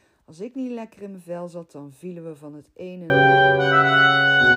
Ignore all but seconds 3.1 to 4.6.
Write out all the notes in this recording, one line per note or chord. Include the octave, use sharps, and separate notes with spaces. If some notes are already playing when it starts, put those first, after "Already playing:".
Already playing: C#3 F#3 C#4 G4 B4 G5
F#5
E5
F#5
B2